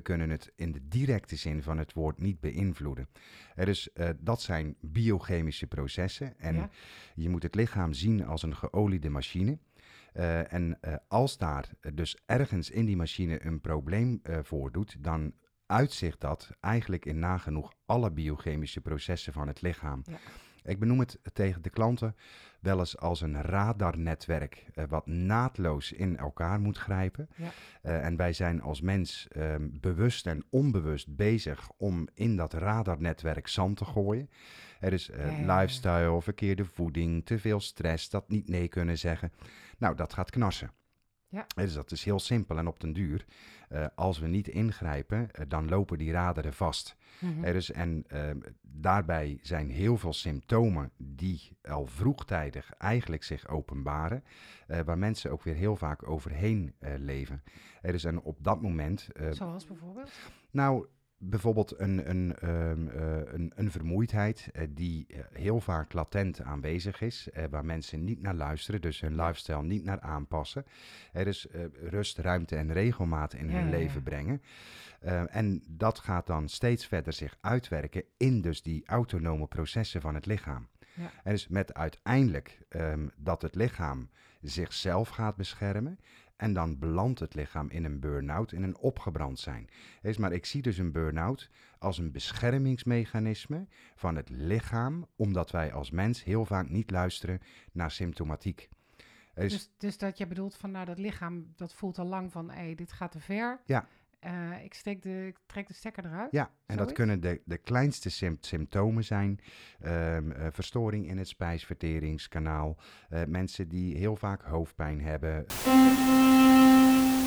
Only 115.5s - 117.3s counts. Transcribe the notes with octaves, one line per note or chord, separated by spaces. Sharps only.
C4
C4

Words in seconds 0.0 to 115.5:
kunnen het in de directe zin van het woord niet beïnvloeden. Er dus uh, dat zijn biochemische processen en Ja. je moet het lichaam zien als een geoliede machine. Uh, en uh, als daar dus ergens in die machine een probleem voordoet, dan uitzicht dat eigenlijk in nagenoeg alle biochemische processen van het lichaam. Ja. Ik benoem het tegen de klanten wel eens als een radarnetwerk, uh, wat naadloos in elkaar moet grijpen. Ja. Uh, en wij zijn als mens um, bewust en onbewust bezig om in dat radarnetwerk zand te gooien. Er is uh, Ja, ja, ja. lifestyle, verkeerde voeding, te veel stress, dat niet nee kunnen zeggen. Nou, dat gaat knarsen. Ja. Dus dat is heel simpel en op den duur. Uh, als we niet ingrijpen, uh, dan lopen die raderen vast. Mhm. Is, en uh, daarbij zijn heel veel symptomen die al vroegtijdig eigenlijk zich openbaren, uh, waar mensen ook weer heel vaak overheen leven. Is en op dat moment. Zoals bijvoorbeeld? nou, bijvoorbeeld een, een, um, uh, een, een vermoeidheid uh, die uh, heel vaak latent aanwezig is, waar mensen niet naar luisteren, dus hun lifestyle niet naar aanpassen. Er is uh, rust, ruimte en regelmaat in Ja, hun ja, ja. leven brengen. En dat gaat dan steeds verder zich uitwerken in dus die autonome processen van het lichaam. Ja. En dus met uiteindelijk um, dat het lichaam zichzelf gaat beschermen. En dan belandt het lichaam in een burn-out, in een opgebrand zijn. Maar ik zie dus een burn-out als een beschermingsmechanisme van het lichaam, omdat wij als mens heel vaak niet luisteren naar symptomatiek. Is- Dus, dus dat je bedoelt van, nou, dat lichaam, dat voelt al lang van, hé, dit gaat te ver. Ja. Eh, ik, steek de, ik trek de stekker eruit. Ja, en dat kunnen de, de kleinste sym- symptomen zijn. Ehm, eh, verstoring in het spijsverteringskanaal. eh, mensen die heel vaak hoofdpijn hebben.